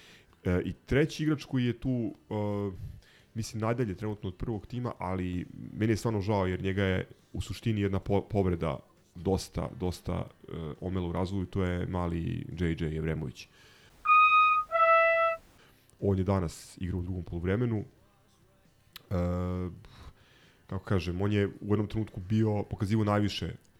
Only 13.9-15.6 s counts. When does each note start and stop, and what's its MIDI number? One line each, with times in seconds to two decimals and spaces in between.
14.07 14.56 87
14.73 15.30 76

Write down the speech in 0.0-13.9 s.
E, I treći igrač koji je tu, uh, mislim, nadalje trenutno od prvog tima, ali meni je stvarno žao jer njega je u suštini jedna po povreda dosta, dosta uh, omela u razvoju, to je mali JJ Jevremović.